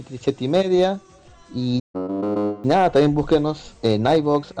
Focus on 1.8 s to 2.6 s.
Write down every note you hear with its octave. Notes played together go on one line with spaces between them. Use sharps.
F#2
G2
G#2
G#2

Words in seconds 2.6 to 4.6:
nada, también búsquenos en iBox,